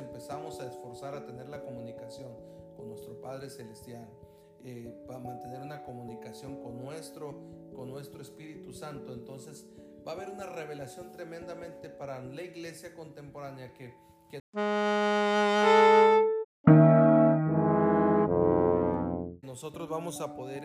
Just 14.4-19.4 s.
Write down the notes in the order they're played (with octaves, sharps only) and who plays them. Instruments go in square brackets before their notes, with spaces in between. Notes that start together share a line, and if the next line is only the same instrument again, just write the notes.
[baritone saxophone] G#3
[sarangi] A4
[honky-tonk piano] D#3 [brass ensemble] A#3 C#4 E5
[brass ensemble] F2 E3 G#3
B1 F2